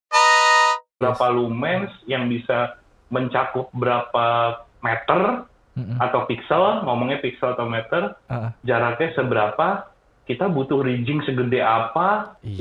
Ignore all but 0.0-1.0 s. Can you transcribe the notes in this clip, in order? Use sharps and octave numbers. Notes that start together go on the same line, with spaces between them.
B4 D#5 A#5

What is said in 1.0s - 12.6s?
berapa lumens yang bisa mencakup berapa meter Mm-mm. atau pixel, ngomongnya pixel atau meter, Ah. jaraknya seberapa, kita butuh rigging segede apa, Yes.